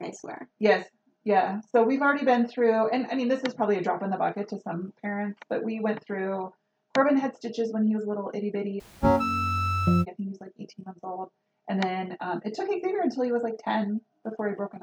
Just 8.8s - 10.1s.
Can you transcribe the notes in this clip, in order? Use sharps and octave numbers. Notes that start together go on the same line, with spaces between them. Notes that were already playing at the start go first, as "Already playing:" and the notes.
F#2 F#3 A#3 C#4
E6
F3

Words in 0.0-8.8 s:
I swear. Yes. Yeah. So we've already been through, and I mean, this is probably a drop in the bucket to some parents, but we went through. Corbin had stitches when he was little itty bitty.